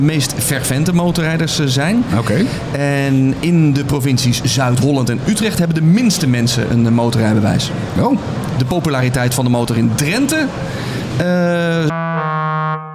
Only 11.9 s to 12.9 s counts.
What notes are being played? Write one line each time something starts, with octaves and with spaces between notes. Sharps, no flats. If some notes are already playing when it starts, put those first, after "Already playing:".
Already playing: E3
D#3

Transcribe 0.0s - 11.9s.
meest fervente motorrijders zijn. Oké. En in de provincies Zuid-Holland en Utrecht hebben de minste mensen een motorrijbewijs. Oh, De populariteit van de motor in Drenthe eh,